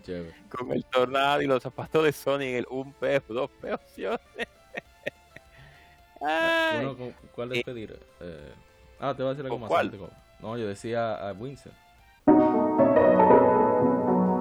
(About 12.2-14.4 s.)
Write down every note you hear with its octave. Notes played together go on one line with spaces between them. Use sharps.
B2 D#4 F#4
A3
B2 C#5 E5
B4 D#5
F#3
A4
B2 G#4 B4
A3
B2
F#3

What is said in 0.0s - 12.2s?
chévere con el tornado y los zapatos de Sonic el un peo dos peos bueno, ¿cuál es pedir? Eh, Ah, te voy a decir algo más. ¿Cuál? No, yo decía a Winsor.